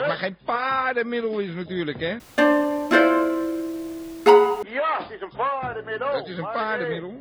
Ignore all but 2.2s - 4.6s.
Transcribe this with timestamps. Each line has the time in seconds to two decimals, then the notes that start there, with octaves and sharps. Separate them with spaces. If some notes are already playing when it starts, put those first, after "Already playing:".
2.38 D4 C5 D5
2.91 E4 F4 C5 D5
4.26 G#4 F#5 A#5 B5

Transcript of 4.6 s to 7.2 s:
Ja, het is een paardenmiddel. Het is een paardenmiddel.